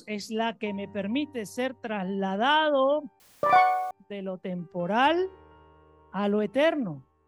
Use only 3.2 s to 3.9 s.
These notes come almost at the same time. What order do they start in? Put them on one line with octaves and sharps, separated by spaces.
D5 B5 D6 F#5 C#6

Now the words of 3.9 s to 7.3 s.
de lo temporal a lo eterno